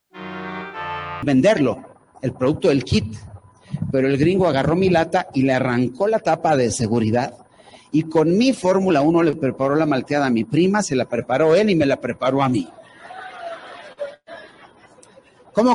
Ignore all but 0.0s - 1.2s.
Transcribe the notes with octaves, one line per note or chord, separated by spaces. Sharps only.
F#2 D#3 F#3 F4
G4
F2 D3 F3 A4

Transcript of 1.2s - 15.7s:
venderlo, el producto del kit pero el gringo agarró mi lata y le arrancó la tapa de seguridad. Y con mi Fórmula 1 le preparó la malteada a mi prima, se la preparó él y me la preparó a mí. ¿Cómo